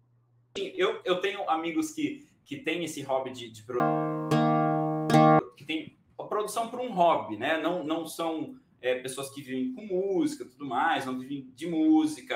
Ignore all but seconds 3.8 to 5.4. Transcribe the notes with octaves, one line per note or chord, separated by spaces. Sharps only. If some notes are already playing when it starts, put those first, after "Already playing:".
Already playing: D#3 A#3 C5
D#3 A#3
D#3 A#3